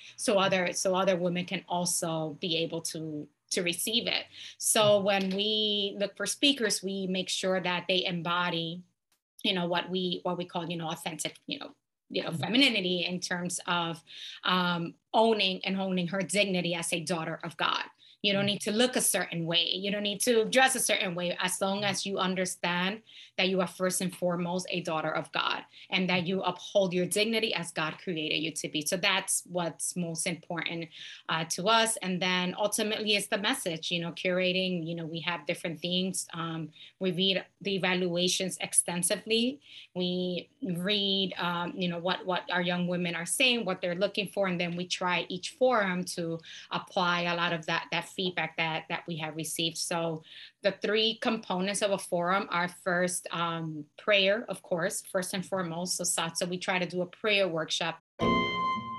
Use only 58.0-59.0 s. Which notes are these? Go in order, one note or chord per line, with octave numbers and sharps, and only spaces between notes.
F2 C#3 E3 C6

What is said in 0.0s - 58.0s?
so other so other women can also be able to to receive it. So when we look for speakers, we make sure that they embody, you know, what we what we call, you know, authentic, you know, you know, femininity in terms of um, owning and owning her dignity as a daughter of God. You don't need to look a certain way. You don't need to dress a certain way as long as you understand that you are first and foremost a daughter of God and that you uphold your dignity as God created you to be. So that's what's most important uh, to us. And then ultimately, it's the message, you know, curating, you know, we have different themes. Um, we read the evaluations extensively. We read, um, you know, what, what our young women are saying, what they're looking for. And then we try each forum to apply a lot of that, that feedback that that we have received. So the three components of a forum are first um, prayer, of course, first and foremost. So SATSA, we try to do a prayer workshop